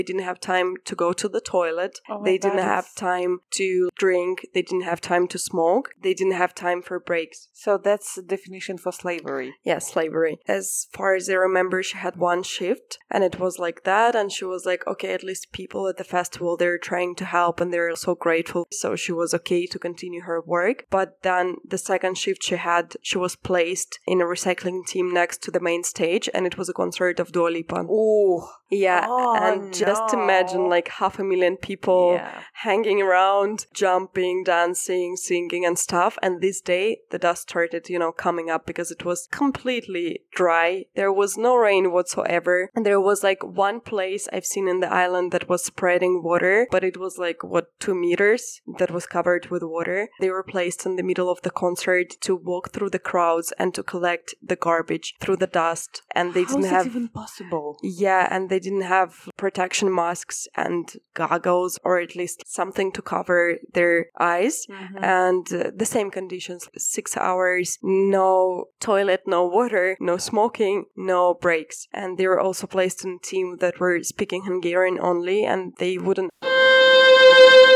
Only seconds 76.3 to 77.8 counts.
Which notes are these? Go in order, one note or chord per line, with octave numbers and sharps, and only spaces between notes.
C5